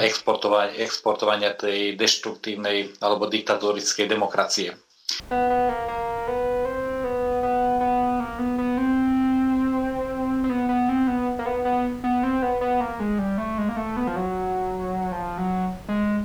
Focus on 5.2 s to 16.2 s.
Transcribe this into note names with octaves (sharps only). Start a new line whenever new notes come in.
B3
B3
A#3
A#3
B3
C4
B3
B3
B3
A#3
B3
B3
C4
C4
B3
B3
C4
B3
A#3
B3
B3
B3
C4
B3
B3
A#3
G#3
G3
A3
G#3
A#3
A3
B3
F3
F#3
F3
F#3
G#3